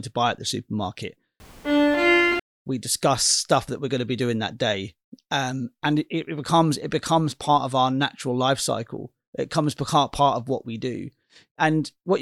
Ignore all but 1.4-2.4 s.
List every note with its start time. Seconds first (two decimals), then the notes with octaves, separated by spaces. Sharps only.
1.65 D4 A5
1.96 F4